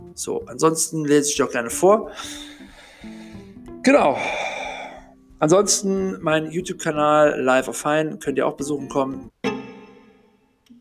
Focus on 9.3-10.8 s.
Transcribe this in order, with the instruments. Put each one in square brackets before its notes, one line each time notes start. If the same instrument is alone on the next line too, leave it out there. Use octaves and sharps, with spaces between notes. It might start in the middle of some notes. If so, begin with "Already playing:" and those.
[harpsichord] C2 A3 C4 G#4 A5